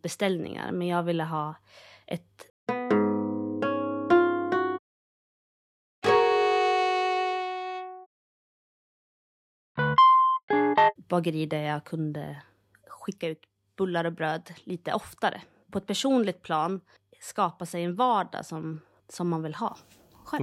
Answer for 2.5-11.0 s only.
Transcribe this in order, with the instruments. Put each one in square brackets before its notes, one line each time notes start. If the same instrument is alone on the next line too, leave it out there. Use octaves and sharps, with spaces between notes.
[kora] B3
G#2
C#4
F4
F#4
[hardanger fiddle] F#4 [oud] G#4 A#4 C#5
[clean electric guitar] D2 B4
C6
D4 G#4
G#4 D#5 A5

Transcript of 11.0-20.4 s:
bageri där jag kunde skicka ut bullar och bröd lite oftare. På ett personligt plan skapa sig en vardag som, som man vill ha. Själv.